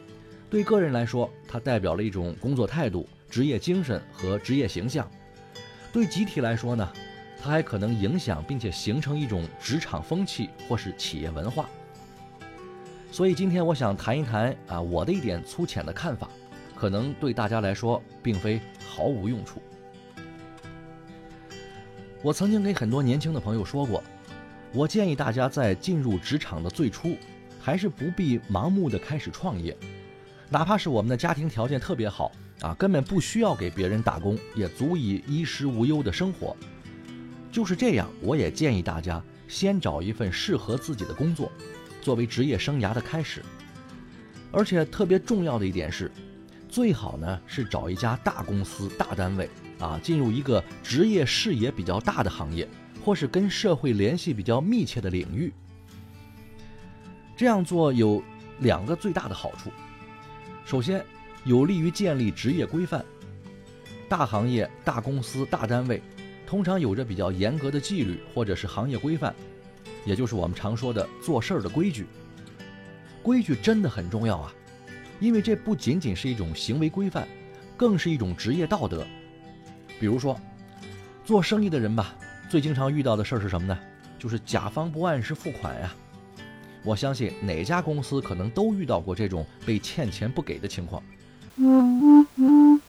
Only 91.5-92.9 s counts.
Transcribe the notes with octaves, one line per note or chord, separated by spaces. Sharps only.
C4
B3
D4
C4
D4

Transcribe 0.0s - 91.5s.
对个人来说，它代表了一种工作态度、职业精神和职业形象；对集体来说呢，它还可能影响并且形成一种职场风气或是企业文化。所以今天我想谈一谈啊，我的一点粗浅的看法，可能对大家来说并非毫无用处。我曾经给很多年轻的朋友说过。我建议大家在进入职场的最初，还是不必盲目的开始创业，哪怕是我们的家庭条件特别好啊，根本不需要给别人打工，也足以衣食无忧的生活。就是这样，我也建议大家先找一份适合自己的工作，作为职业生涯的开始。而且特别重要的一点是，最好呢是找一家大公司、大单位啊，进入一个职业视野比较大的行业。或是跟社会联系比较密切的领域，这样做有两个最大的好处。首先，有利于建立职业规范。大行业、大公司、大单位，通常有着比较严格的纪律或者是行业规范，也就是我们常说的做事儿的规矩。规矩真的很重要啊，因为这不仅仅是一种行为规范，更是一种职业道德。比如说，做生意的人吧。最经常遇到的事儿是什么呢？就是甲方不按时付款呀。我相信哪家公司可能都遇到过这种被欠钱不给的情况，